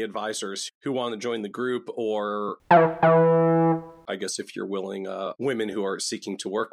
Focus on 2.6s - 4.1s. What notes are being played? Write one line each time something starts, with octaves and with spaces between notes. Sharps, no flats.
F3
E3
E3